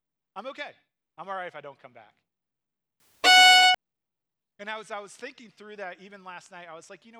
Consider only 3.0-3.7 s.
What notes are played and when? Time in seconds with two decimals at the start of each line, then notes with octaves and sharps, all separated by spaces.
3.24 F#5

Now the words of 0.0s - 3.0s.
I'm okay. I'm all right if I don't come back.